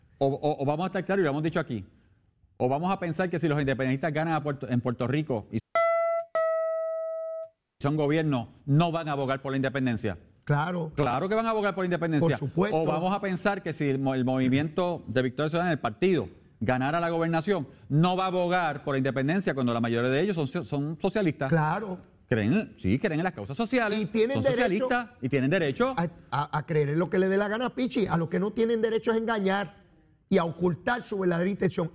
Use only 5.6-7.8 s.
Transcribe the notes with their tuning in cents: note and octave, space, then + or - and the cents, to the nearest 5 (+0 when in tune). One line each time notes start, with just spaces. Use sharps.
E5 +25
E5 -30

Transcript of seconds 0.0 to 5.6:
O, o- o vamos a estar claros, y lo hemos dicho aquí, o vamos a pensar que si los independentistas ganan a Puerto- en Puerto Rico y